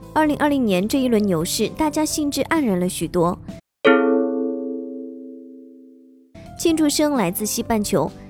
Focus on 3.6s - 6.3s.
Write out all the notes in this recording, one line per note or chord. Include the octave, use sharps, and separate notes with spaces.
C4 E4 G#4 A4 C#5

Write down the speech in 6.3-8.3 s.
庆祝声来自西半球。